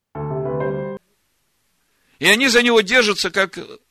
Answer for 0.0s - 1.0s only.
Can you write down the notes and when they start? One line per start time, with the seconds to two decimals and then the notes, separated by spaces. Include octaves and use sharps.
0.15 D2 A4
0.30 C3
0.45 D2 B4
0.60 G3 C5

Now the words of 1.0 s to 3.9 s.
И они за него держатся, как